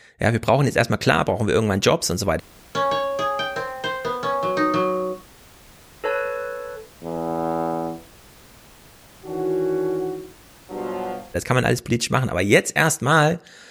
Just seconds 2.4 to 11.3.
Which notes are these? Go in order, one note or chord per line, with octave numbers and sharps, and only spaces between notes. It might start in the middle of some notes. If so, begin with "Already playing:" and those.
C#4
C#5
G#4
G5
C4
C5
B3
C#4
F#3
D#4
F#3
A4 B4 C#5 A5
E2
D#3 E3 C#4 D4 F#4
G2 B2 F3 F#3